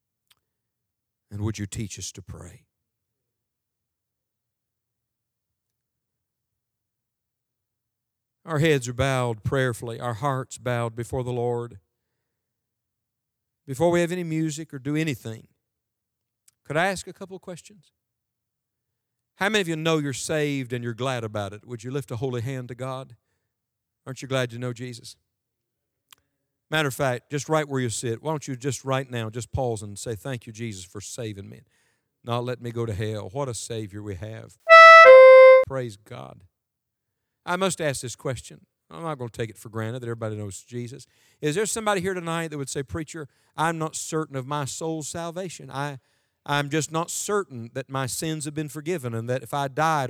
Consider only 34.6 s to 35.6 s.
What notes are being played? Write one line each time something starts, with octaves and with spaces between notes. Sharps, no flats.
E5
C5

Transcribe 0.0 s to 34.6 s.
And would you teach us to pray? Our heads are bowed prayerfully, our hearts bowed before the Lord. Before we have any music or do anything, could I ask a couple of questions? How many of you know you're saved and you're glad about it? Would you lift a holy hand to God? Aren't you glad you know Jesus? Matter of fact, just right where you sit, why don't you just right now just pause and say, Thank you, Jesus, for saving me? not let me go to hell. What a Savior we have.